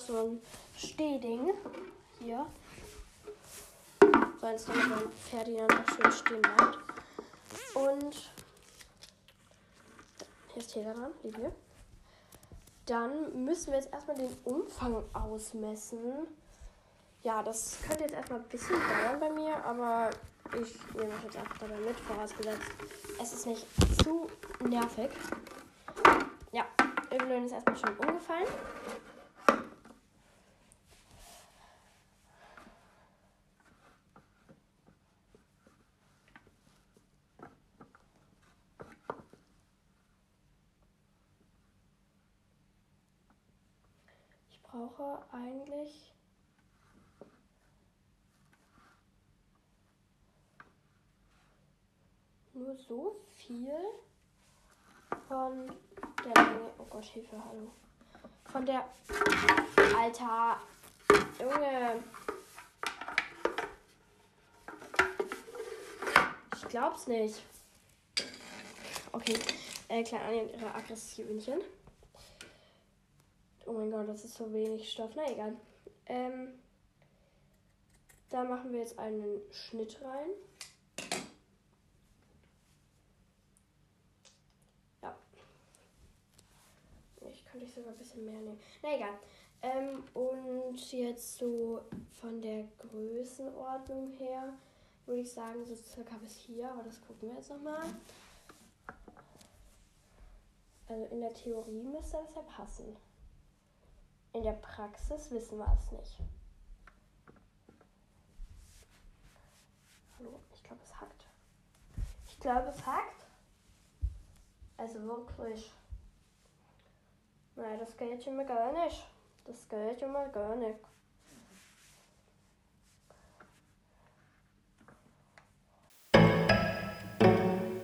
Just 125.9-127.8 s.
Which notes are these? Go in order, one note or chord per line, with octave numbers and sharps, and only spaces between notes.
A2 E3 A4 C#5
E5 G#5
A2 F#3